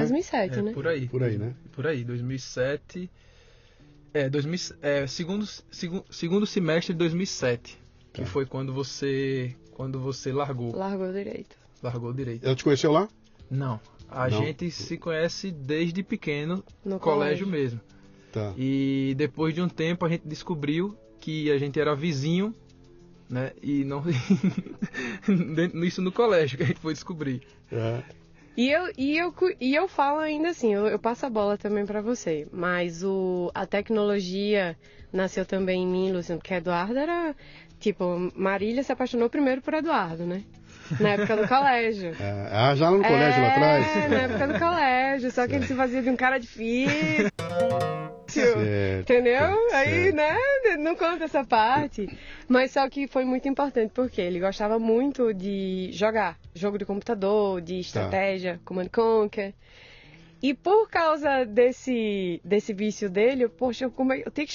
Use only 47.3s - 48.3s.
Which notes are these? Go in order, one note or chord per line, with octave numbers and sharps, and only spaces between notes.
E3
F3
A#3
B2
D#3